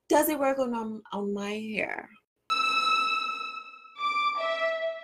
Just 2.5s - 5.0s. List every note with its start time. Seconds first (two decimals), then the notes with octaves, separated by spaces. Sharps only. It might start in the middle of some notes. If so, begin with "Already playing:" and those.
Already playing: E6
4.01 D6
4.39 E5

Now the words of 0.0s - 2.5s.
Does it work on on, on my hair?